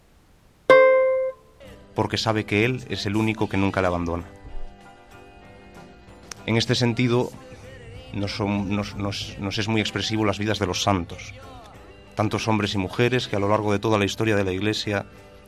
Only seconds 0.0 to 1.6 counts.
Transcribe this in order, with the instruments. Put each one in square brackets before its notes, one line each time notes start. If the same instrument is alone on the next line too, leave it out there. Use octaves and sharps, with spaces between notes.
[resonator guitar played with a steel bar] C5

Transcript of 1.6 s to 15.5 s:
porque sabe que Él es el único que nunca le abandona. En este sentido, nos es muy expresivo las vidas de los santos, tantos hombres y mujeres que a lo largo de toda la historia de la Iglesia